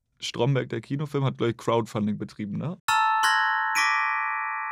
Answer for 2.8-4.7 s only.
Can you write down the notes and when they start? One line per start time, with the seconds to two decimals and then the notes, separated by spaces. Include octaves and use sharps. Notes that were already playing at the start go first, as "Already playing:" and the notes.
2.88 A5 A#5 C#6 E6 F6 A6
3.23 C6 C#6 F6 F#6 G#6 A#6
3.75 C#6 D6 A#6 B6 D7 D#7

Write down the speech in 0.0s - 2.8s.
Stromberg, der Kinofilm, hat, glaube ich, Crowdfunding betrieben, ne?